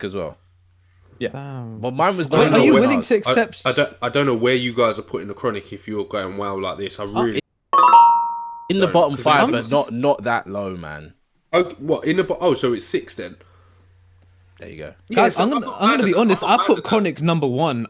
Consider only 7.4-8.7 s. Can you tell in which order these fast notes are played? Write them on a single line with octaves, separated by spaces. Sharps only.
C#6 D#6 B5 E6 A#5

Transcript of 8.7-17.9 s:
in the don't, bottom 'cause five, but not not that low, man. Okay, what in the bo- oh, so it's six then. There you go. Guys, Yeah, I'm so gonna, I'm gonna be honest. I'm I not put mad at Chronic number one.